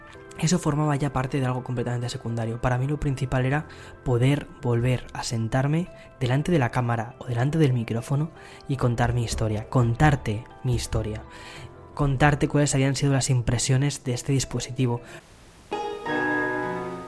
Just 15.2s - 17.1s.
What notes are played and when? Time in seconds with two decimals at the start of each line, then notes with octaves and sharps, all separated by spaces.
15.73 G#4 A#4
16.06 B2 D3 A#5 G#6
16.63 F2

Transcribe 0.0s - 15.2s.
eso formaba ya parte de algo completamente secundario. Para mí lo principal era poder volver a sentarme delante de la cámara o delante del micrófono y contar mi historia, contarte mi historia. contarte cuáles habían sido las impresiones de este dispositivo,